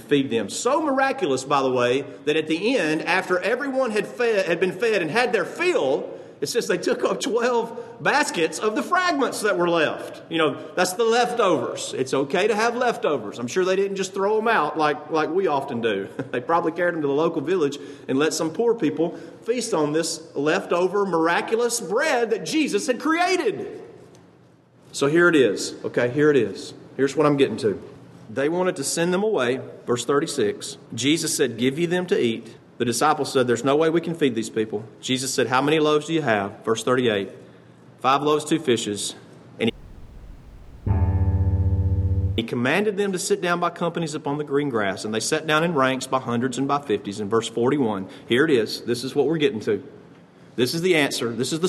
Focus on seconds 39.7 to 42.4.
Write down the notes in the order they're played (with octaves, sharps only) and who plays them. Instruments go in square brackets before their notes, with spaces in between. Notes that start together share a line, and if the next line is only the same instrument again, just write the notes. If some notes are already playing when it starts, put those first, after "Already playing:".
[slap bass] E2 G2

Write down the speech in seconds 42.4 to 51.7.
he commanded them to sit down by companies upon the green grass. And they sat down in ranks by hundreds and by fifties. In verse 41, here it is. This is what we're getting to. This is the answer. This is the